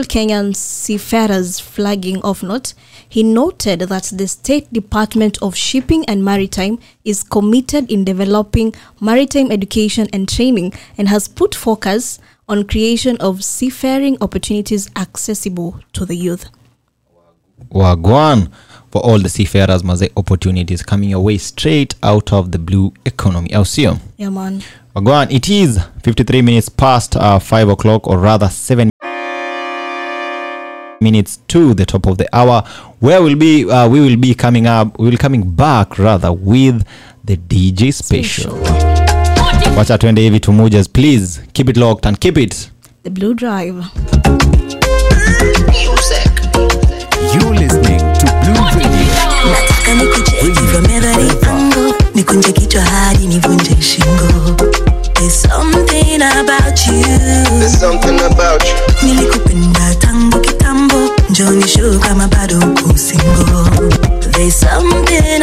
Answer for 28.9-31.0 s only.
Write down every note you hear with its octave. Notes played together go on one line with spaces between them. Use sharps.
C#4 D#4 F4 C#5 D5